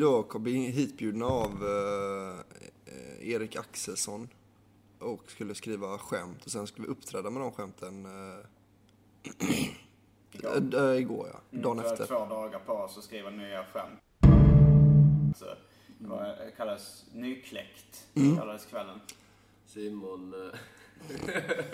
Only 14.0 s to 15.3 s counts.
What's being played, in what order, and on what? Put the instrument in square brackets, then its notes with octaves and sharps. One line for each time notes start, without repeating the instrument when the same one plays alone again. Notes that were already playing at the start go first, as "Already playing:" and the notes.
[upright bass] D3 G#3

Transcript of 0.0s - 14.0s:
då kom hitbjudna av eh, eh, Erik Axelsson. Och skulle skriva skämt och sen skulle vi uppträda med de skämten eh, Igår. eh, igår ja. Dagen Vi har efter. två dagar på oss att skriva nya skämt.